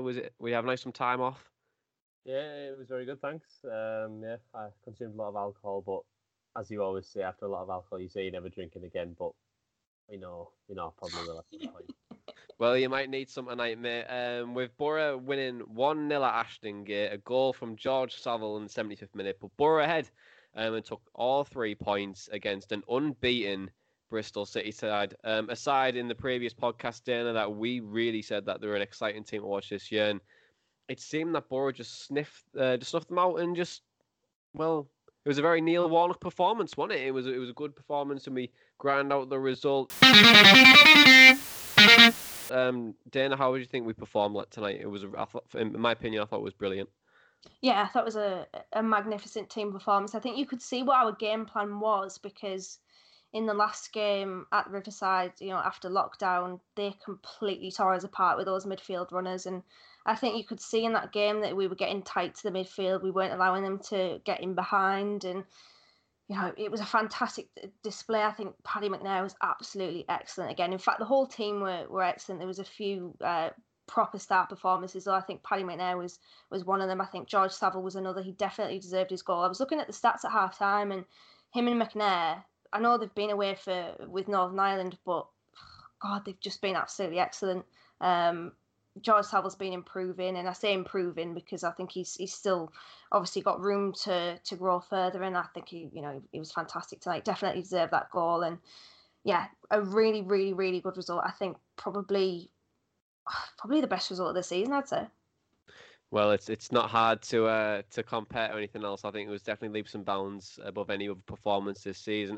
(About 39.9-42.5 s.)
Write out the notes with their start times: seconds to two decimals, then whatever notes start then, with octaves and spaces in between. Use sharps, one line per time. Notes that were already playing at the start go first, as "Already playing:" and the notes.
40.03 C4
40.14 G#3
40.24 A#3
40.34 G#3
40.44 G3
40.55 C4
40.65 C4
40.75 D4
40.86 D#4
40.96 D4
41.06 C4
41.78 G#3
41.88 A#3
41.98 A#3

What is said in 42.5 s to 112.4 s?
Um, Dana, how would you think we performed tonight? It was, I thought, in my opinion, I thought it was brilliant. Yeah, I thought it was a, a magnificent team performance. I think you could see what our game plan was because in the last game at Riverside, you know, after lockdown, they completely tore us apart with those midfield runners. And I think you could see in that game that we were getting tight to the midfield. We weren't allowing them to get in behind. And, you know, it was a fantastic display. I think Paddy McNair was absolutely excellent again. In fact, the whole team were, were excellent. There was a few uh, proper star performances. I think Paddy McNair was was one of them. I think George Saville was another. He definitely deserved his goal. I was looking at the stats at half time and him and McNair, I know they've been away for with Northern Ireland, but God, they've just been absolutely excellent. Um, George Saville's been improving, and I say improving because I think he's he's still obviously got room to to grow further. And I think he, you know, he was fantastic tonight. Definitely deserved that goal, and yeah, a really, really, really good result. I think probably probably the best result of the season. I'd say. Well, it's it's not hard to uh, to compare to anything else. I think it was definitely leaps and bounds above any other performance this season.